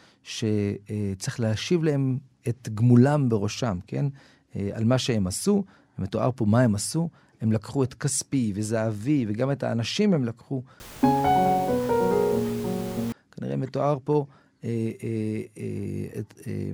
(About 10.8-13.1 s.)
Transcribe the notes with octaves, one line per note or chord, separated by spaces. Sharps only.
C#3 G#5
F#5
F#3
F#5
B2 B4
A#4
F#3
G#4
A#2
F#3
A#2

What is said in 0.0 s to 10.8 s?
שצריך להשיב להם את גמולם בראשם, כן? אה, על מה שהם עשו. מתואר פה מה הם עשו. הם לקחו את כספי וזהבי, וגם את האנשים הם לקחו.